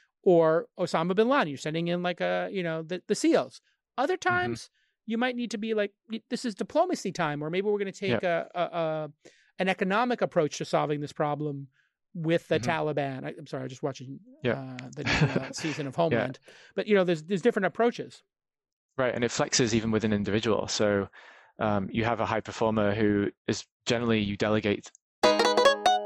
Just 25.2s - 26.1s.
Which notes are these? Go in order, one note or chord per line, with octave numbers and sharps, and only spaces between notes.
G#3 D#4 B4
A#4
B4
B4
C#5
F#5